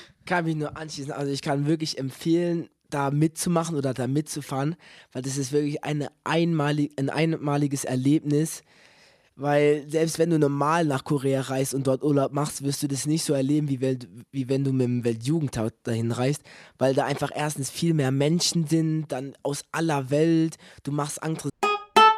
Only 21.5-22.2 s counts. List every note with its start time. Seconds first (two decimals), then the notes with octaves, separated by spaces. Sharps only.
21.63 G#4
21.96 A4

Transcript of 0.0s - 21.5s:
Kann mich nur anschließen. Also ich kann wirklich empfehlen, da mitzumachen oder da mitzufahren, weil das ist wirklich eine einmalig, ein einmaliges Erlebnis. Weil selbst wenn du normal nach Korea reist und dort Urlaub machst, wirst du das nicht so erleben, wie, Welt, wie wenn du mit dem Weltjugendtag dahin reist, weil da einfach erstens viel mehr Menschen sind, dann aus aller Welt, du machst andere